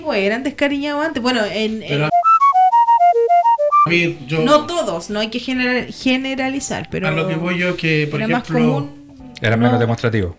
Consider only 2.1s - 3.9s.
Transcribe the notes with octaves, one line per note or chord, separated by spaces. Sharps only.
F5
E6
C#6
F#5
A#5
A#5
F5
A#4
F5
A#5
D5
D6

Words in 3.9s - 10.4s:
mí, yo- no todos, no hay que general- generalizar, pero a lo que voy yo que, por era más ejemplo, común. Era no, menos demostrativo.